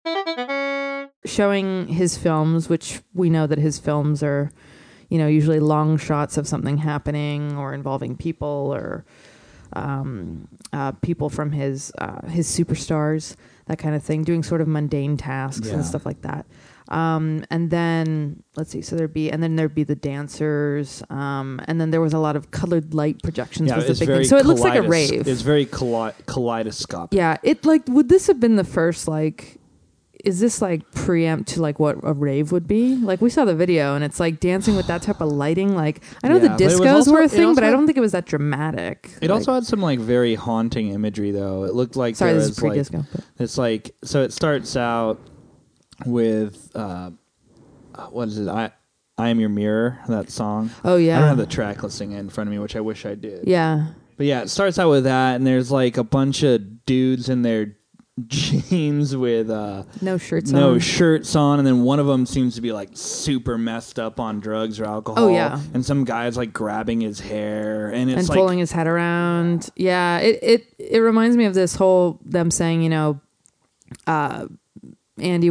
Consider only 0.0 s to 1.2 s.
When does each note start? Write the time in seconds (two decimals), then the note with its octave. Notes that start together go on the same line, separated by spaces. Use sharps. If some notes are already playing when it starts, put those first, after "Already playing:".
0.06 E4
0.15 G4
0.26 E4
0.37 B3
0.49 C#4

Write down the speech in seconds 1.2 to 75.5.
showing his films, which we know that his films are, you know, usually long shots of something happening or involving people or um, uh, people from his uh, his superstars, that kind of thing, doing sort of mundane tasks Yeah. and stuff like that. Um, and then let's see, so there'd be, and then there'd be the dancers, um, and then there was a lot of colored light projections. Yeah, was the big thing. So it looks like a rave. It's very kale- kaleidoscopic. Yeah, it like would this have been the first like is this like preempt to like what a rave would be? Like we saw the video and it's like dancing with that type of lighting. Like I know Yeah, the discos also- were a thing, but I don't think it was that dramatic. It Like- also had some like very haunting imagery though. It looked like sorry, there this was is pre-disco. but- it's like so it starts out with uh what is it? I I am your mirror, that song. oh yeah, I don't have the track listing in front of me, which I wish I did. yeah, But yeah, it starts out with that and there's like a bunch of dudes in their jeans with uh no shirts on no on. shirts on, and then one of them seems to be like super messed up on drugs or alcohol. Oh, yeah. and some guy's like grabbing his hair, and it's and like pulling his head around. Yeah, it, it it reminds me of this whole them saying, you know, uh, Andy